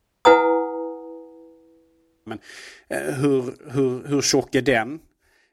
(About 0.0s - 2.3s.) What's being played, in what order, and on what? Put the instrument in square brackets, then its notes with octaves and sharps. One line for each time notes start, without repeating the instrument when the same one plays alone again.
[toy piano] E4 B4 F#5 G#5 A#5 D#6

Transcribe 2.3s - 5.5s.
Men uh, hur, hur, hur tjock är den?